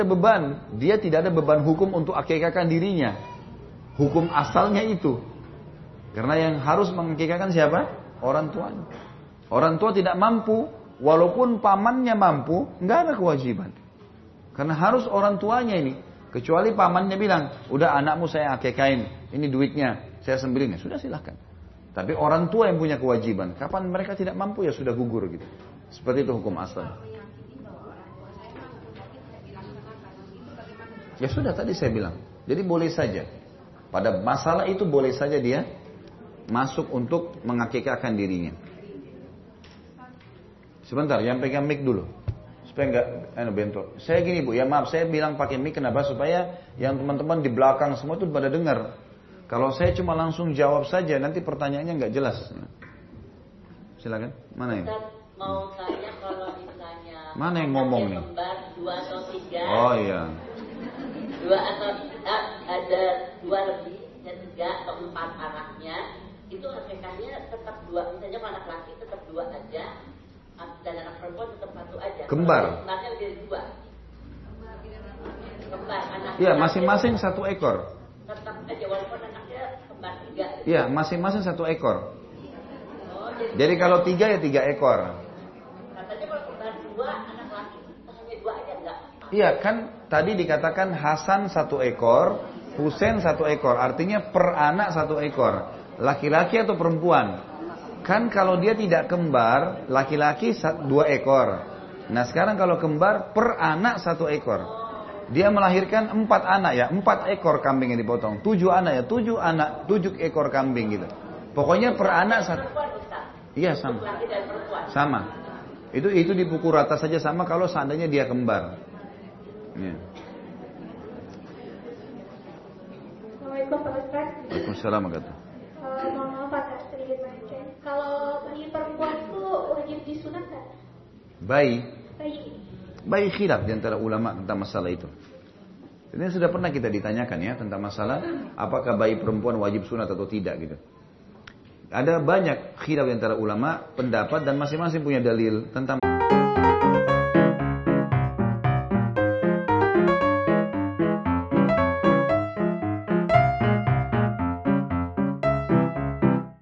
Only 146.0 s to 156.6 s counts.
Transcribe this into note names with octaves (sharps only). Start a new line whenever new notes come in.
F2 G4
A#4
C#3 G3 G#4
F2 G4
A#4
G#4
C#3 G3 A#4
C5
C#2 C#5
C#3 E3 G#3
C#2
C#3 E3 G#3
C2
A#2 G3
C2
A#2 G3
G#2 C5
F3 G#3
G#2 A#4
G4
F3 G#3 F4
C#5
G2 C#5
E3 G#3
G2
E3 G#3
F2
C#3 E3 G3
E5
F2 C#5
C#3 E3 G3 C#5
G#2 E5
F3 G#3
G#2
F3 G#3
E5
C2 F5
A#2 G#3
C2
A#2 G#3
F2
C#3 G3
F2
C#3 G3
C#2 E5
C3 E3 G3
C#2
C3 E3 G3